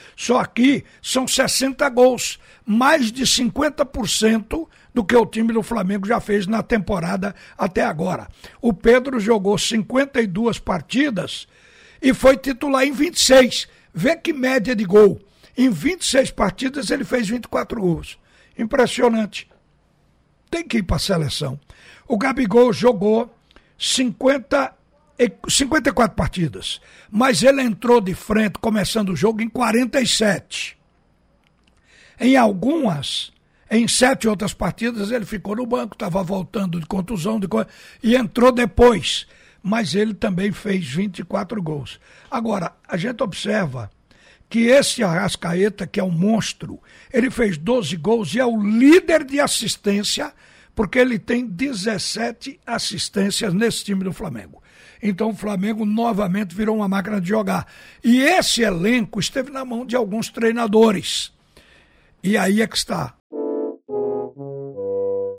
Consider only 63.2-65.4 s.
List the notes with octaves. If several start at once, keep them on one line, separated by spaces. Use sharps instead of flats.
B3 C#4 D4 E4 F4 A4
D#2 B2 C4 G#4
C#3
G2 B4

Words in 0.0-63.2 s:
Só aqui são 60 gols, mais de 50% do que o time do Flamengo já fez na temporada até agora. O Pedro jogou 52 partidas e foi titular em 26. Vê que média de gol. Em 26 partidas ele fez 24 gols. Impressionante. Tem que ir para a seleção. O Gabigol jogou 50 54 partidas, mas ele entrou de frente começando o jogo em 47. Em algumas, em sete outras partidas, ele ficou no banco, estava voltando de contusão de co... e entrou depois. Mas ele também fez 24 gols. Agora, a gente observa que esse Arrascaeta, que é um monstro, ele fez 12 gols e é o líder de assistência, porque ele tem 17 assistências nesse time do Flamengo. Então o Flamengo novamente virou uma máquina de jogar. E esse elenco esteve na mão de alguns treinadores. E aí é que está.